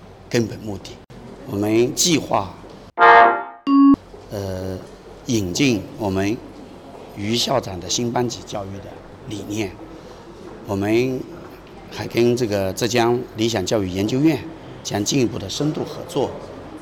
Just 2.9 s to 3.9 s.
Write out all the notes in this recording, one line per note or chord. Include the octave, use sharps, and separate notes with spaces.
C2 A#2 F3 A#3
C#4